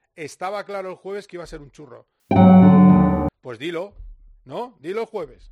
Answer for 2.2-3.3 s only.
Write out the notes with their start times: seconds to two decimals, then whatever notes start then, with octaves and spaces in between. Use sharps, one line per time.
2.31 G5
2.36 F#3 F#5
2.62 D3
2.89 D#2